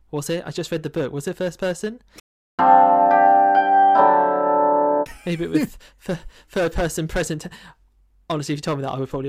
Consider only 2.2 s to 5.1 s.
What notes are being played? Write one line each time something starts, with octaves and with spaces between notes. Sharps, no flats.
F3 G3 C4 D4
G4
G5
D3 F#3 D4 E4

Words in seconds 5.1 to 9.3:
Maybe with f- third person present. Honestly, if you told me that, I would probably